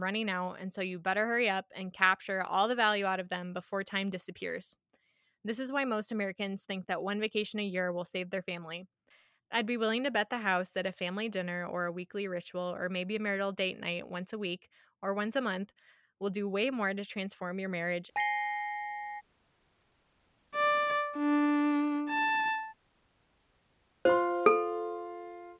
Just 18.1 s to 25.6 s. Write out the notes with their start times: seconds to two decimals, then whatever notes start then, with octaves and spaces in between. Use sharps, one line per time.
18.16 G#5 A#6 C7 C#7 G7
20.56 D5
21.17 D4
22.09 A5
24.05 F4 C5 C6
24.46 A4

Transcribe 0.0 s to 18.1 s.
running out, and so you better hurry up and capture all the value out of them before time disappears. This is why most Americans think that one vacation a year will save their family. I'd be willing to bet the house that a family dinner or a weekly ritual or maybe a marital date night once a week or once a month will do way more to transform your marriage